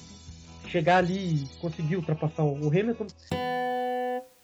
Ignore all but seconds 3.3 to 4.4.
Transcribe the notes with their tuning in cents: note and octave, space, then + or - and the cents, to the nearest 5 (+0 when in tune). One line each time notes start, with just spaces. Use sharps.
B3 +20